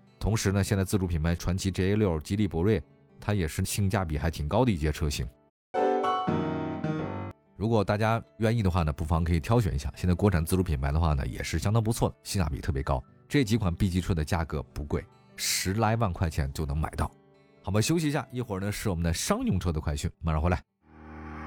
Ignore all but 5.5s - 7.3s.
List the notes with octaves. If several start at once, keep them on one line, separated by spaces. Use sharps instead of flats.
B3 D4 G4 A4 C5 F#5
F#5 C#6 E6 F#7
F#2 A#2 D#3
D#3
G1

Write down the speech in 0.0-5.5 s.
同时呢，现在自主品牌传祺 GA 六、吉利博瑞，它也是性价比还挺高的一些车型。